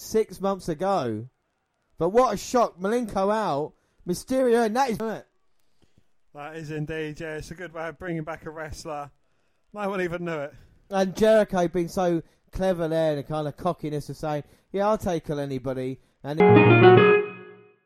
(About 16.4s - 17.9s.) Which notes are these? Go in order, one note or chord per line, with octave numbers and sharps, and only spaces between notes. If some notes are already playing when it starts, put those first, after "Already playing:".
Already playing: F#3 G#4
A#2
D#4
A#2
F4
F#3 F#4
F#3 G#4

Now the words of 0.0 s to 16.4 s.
six months ago. But what a shock. Malenko out. Mysterio, and that is it. That is indeed, yeah. It's a good way of bringing back a wrestler. No one even knew it. And Jericho being so clever there and the kind of cockiness of saying, yeah, I'll take on anybody. And